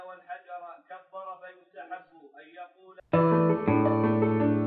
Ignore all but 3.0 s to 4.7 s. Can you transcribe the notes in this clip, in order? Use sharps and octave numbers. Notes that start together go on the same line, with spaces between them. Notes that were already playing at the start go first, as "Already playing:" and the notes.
E3 D5
A3
A4
A2 D4
D5
A3
A4
D4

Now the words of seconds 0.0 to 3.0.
والحجر كبر فيستحب أن يقول